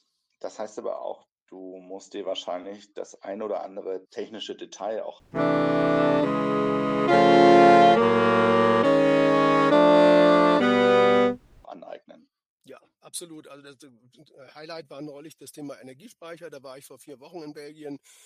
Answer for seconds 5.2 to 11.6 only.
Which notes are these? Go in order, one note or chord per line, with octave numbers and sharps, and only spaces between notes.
C3 E3 A3 D4
C#3 E3 G#3
C#3 F3 A3 C#4 F4
A2 F#3 A#3
D#3 G#3 C#4
F3 A3 D4
B2 G3 B3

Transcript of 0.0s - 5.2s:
Das heißt aber auch, Du musst dir wahrscheinlich das ein oder andere technische Detail auch